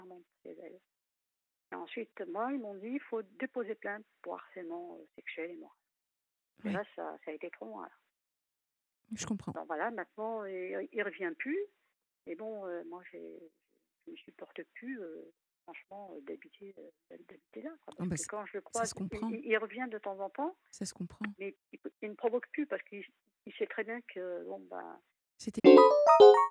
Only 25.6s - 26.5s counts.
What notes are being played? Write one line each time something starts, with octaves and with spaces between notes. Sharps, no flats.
C#4 D4 F#4 A4 C5
A4 C5 B5 D#6
D5
E5 A#5 D#6
G#4 C5 F#5
A#5 C#6